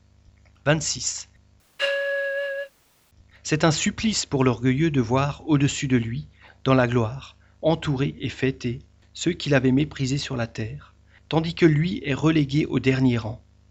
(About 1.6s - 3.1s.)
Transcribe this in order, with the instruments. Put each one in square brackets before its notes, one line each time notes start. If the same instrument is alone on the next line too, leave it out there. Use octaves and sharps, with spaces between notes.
[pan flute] C#5